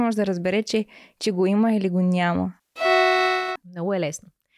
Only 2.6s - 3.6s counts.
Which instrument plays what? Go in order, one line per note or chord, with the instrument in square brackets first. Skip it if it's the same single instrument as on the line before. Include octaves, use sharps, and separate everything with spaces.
[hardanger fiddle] F#4 E5